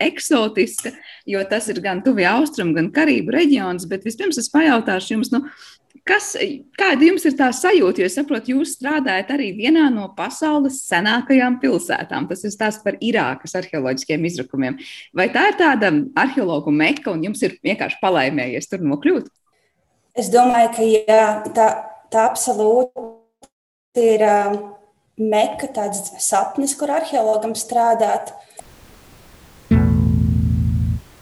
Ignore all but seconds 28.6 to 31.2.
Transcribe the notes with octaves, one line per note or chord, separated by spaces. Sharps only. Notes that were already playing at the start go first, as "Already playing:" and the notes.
A1 E2 B2 A3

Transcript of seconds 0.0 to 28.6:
eksotiska, jo tas ir gan tuvi austrumu, gan karību reģions. Bet vispirms es pajautāšu jums, nu, Kas, kāda jums ir tā sajūta? Jo es saprotu, jūs strādājat arī vienā no pasaules senākajām pilsētām. Tas ir stāsts par Irākas arheoloģiskiem izrakumiem. Vai tā ir tāda arheologu meka, un jums ir vienkārši palaimējies tur nokļūt? Es domāju, ka jā, tā, tā absolūti ir uh, meka, tāds sapnis, kur arheologam strādāt.